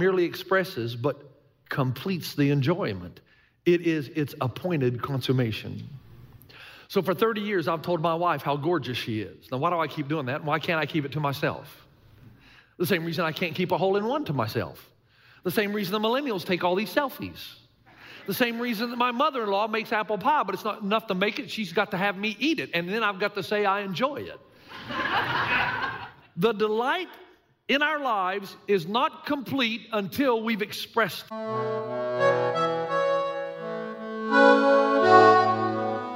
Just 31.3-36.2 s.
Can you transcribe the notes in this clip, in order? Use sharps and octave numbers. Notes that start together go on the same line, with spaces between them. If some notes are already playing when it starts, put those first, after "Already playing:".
Already playing: A3
B2
B2
E3 C#5
E3 E5
E3 C#5
E3
A3
A3
C#4 B4
A3
A2 F#4
A2
B3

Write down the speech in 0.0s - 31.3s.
merely expresses, but completes the enjoyment. It is its appointed consummation. So for 30 years, I've told my wife how gorgeous she is. Now, why do I keep doing that? Why can't I keep it to myself? The same reason I can't keep a hole in one to myself. The same reason the millennials take all these selfies. The same reason that my mother in law makes apple pie, but it's not enough to make it. She's got to have me eat it. And then I've got to say I enjoy it. the delight in our lives is not complete until we've expressed